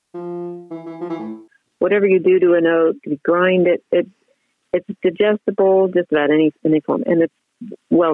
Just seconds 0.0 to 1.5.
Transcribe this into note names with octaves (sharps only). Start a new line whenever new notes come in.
F3
E3
E3
F3
E3
A2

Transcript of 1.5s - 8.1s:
Whatever you do to an oat, you grind it. It it's digestible just about any any form, and it's well